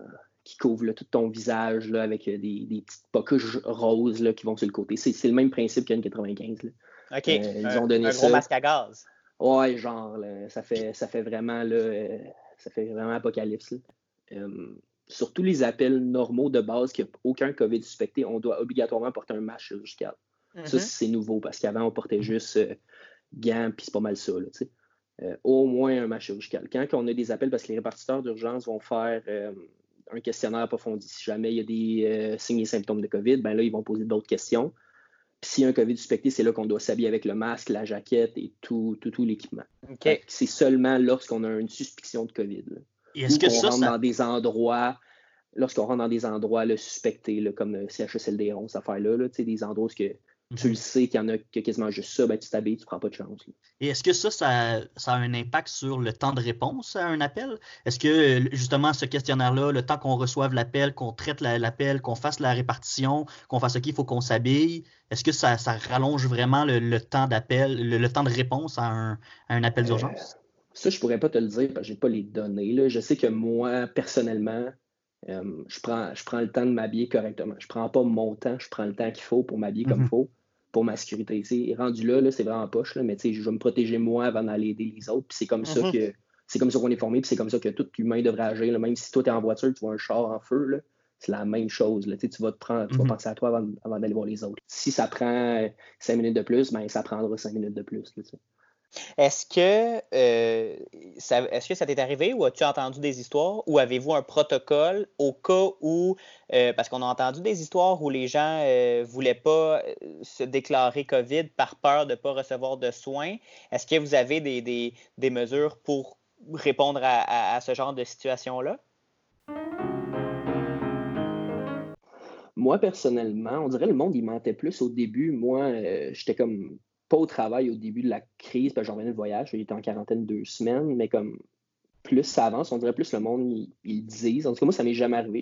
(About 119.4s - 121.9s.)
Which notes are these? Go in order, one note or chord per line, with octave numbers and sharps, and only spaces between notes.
D4
D#4
E4
F4
C#2 C3 F3 G#3 F#4
C#2 C3 F3 G#3 C4
C#2 C3 F3 G#3 A#3
C#2 C3 F3 G#3
G#2 D#3 G#3
G#2 D#3 G#3 A#3
C4
C#4
D#4